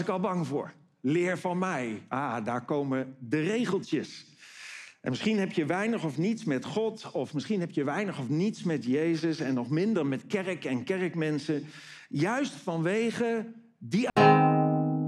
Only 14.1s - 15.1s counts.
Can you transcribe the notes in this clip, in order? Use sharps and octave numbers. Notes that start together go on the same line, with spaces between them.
D#3 G#3 B3 C4